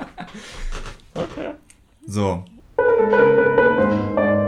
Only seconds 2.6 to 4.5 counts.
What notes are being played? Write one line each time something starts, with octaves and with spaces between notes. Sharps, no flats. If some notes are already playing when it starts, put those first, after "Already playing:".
B4
A#4
G#3 A4
B4
C#3 A#4
C#3 B4
D#2 B4
G#2 C5
G#2
G#2 D5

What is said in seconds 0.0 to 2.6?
okay. So.